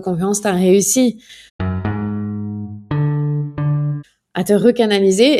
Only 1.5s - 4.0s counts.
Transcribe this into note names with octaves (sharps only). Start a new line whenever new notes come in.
F#2
G#2
D3
D3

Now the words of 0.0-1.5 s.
conférences, tu as réussi